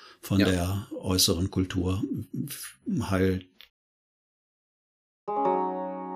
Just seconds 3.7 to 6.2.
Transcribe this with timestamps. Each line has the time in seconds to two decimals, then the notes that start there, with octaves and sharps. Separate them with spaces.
5.28 G#3
5.36 C#4
5.45 F#3
5.54 D#4